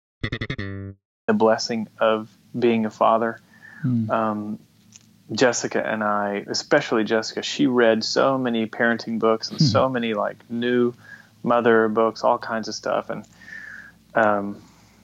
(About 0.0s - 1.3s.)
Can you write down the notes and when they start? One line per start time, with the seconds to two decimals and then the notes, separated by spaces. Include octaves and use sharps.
0.24 G#2
0.32 A2
0.41 G#2
0.50 C3
0.58 G2